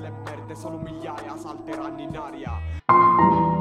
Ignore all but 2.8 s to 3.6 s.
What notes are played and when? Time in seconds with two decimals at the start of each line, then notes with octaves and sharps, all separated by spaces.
2.89 A#2 F3 C6
3.18 E2 E3 G3 A#5